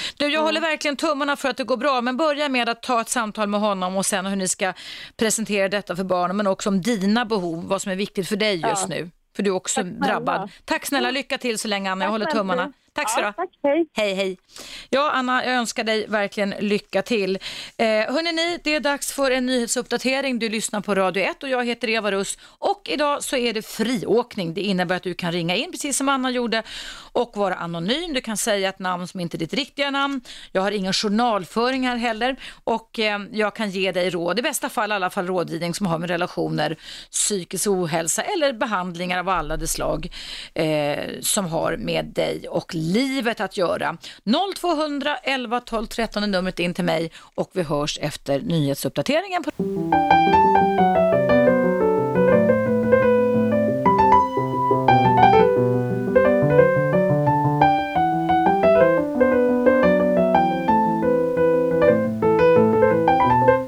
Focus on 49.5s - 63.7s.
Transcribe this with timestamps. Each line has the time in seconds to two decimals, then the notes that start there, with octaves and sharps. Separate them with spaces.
49.59 G3
49.76 E3
49.92 D4 G5
50.10 E3 G5
50.27 G3
50.33 A5
50.44 G3
50.55 G5
50.61 G3
50.78 F#3 F#5
50.95 F#3 E5
51.12 C3 D5
51.29 B3 D5
51.47 F#3 C5
51.64 F#3
51.80 D4 A4
51.98 C3
52.15 F#3 B4
52.28 C5
52.32 A2 D5
52.49 A2 C5
52.66 A2 B4
52.83 A2 B4
52.92 C5
53.00 A2 B4
53.17 C4
53.34 A2
53.51 C4 D5
53.68 C3
53.86 G3 B5
53.98 C4 A5
54.12 B5
54.20 C4
54.37 C3
54.53 C3
54.71 C3
54.88 B2 G5
55.05 G3 A5
55.17 F#5
55.22 G3 G5
55.33 A4
55.39 G3 B4
55.56 B2
55.74 B3
55.90 G3
56.07 G3
56.15 C5
56.24 B3 D5
56.42 D3
56.50 B4
56.58 F#3 C5
56.76 D3
56.92 F#3 D5
57.10 D3
57.27 D3 A5
57.44 D3
57.61 D4 G5
57.78 D4
57.95 E3 F#5
58.12 E3
58.29 E3 F#5
58.46 G3 G5
58.63 G3 E5
58.75 B4
58.80 E3 C5
58.97 D4
59.15 B3
59.20 C5
59.31 D4 B4
59.49 B3
59.66 D4 C5
59.83 F#3 D5
60.00 B3 D5
60.17 F#3 E5
60.34 E3 G5
60.51 C4
60.68 A3 A5
60.85 E3
61.02 C4 B4
61.19 C4
61.36 E3 B4
61.53 C4
61.71 E3 B4
61.82 D5
61.88 A2 C5
62.05 A2
62.22 E3 A4
62.39 E3 B4
62.56 A2 A4
62.73 A2 A4
62.82 C5
62.90 E3 B4
63.08 C4 G5
63.20 B2 B5
63.30 A5
63.42 C4
63.48 C5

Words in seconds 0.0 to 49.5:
Du, jag håller verkligen tummarna för att det går bra, men börja med att ta ett samtal med honom och sen hur ni ska presentera detta för barnen, men också om dina behov, vad som är viktigt för dig just nu. För du är också Tack drabbad. Tack snälla, lycka till så länge Anna, jag Tack håller tummarna. Tack ska du ja, ha. Tack, hej. Hej, hej. Ja, Anna, jag önskar dig verkligen lycka till. Eh, hörrni, det är dags för en nyhetsuppdatering. Du lyssnar på Radio 1 och jag heter Eva Russ. Och idag så är det friåkning. Det innebär att du kan ringa in, precis som Anna gjorde, och vara anonym. Du kan säga ett namn som inte är ditt riktiga namn. Jag har ingen journalföring här heller och eh, jag kan ge dig råd, i bästa fall i alla fall rådgivning som har med relationer, psykisk ohälsa eller behandlingar av alla de slag eh, som har med dig och livet att göra. 0200 11 12 13 är numret in till mig och vi hörs efter nyhetsuppdateringen på